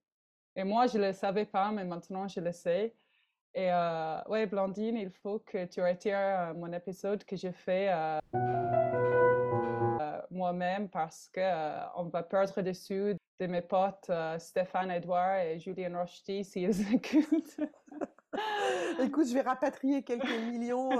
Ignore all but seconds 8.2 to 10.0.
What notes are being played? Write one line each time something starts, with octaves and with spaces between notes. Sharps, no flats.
B2 F#5
F5
B2
E5
B2 B4
B4
B2
B4
A#2
A#2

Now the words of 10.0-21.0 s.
moi-même parce que on va perdre dessus de mes potes Stéphane Edouard et Julien Rochety s'ils écoutent. Écoute, je vais rapatrier quelques millions.